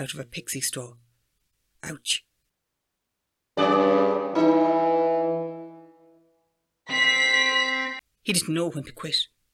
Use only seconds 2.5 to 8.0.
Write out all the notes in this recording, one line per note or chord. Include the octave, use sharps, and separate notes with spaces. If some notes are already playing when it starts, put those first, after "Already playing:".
G2 C#4 G#4 D5
E3 D#4
C4 B6